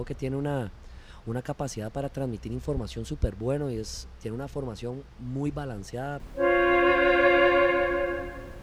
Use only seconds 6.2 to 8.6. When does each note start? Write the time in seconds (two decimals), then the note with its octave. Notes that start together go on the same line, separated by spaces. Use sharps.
6.35 C#4 F4 C5 C#5